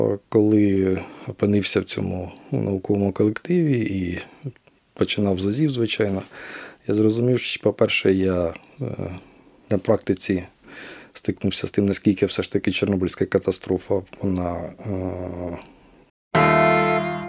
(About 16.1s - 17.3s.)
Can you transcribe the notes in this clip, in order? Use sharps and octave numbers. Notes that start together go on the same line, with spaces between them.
D#2 G3 A3 F4 A4 E5